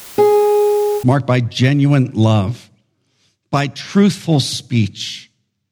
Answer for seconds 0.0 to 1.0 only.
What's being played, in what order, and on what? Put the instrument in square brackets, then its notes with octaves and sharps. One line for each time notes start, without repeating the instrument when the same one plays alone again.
[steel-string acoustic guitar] G#4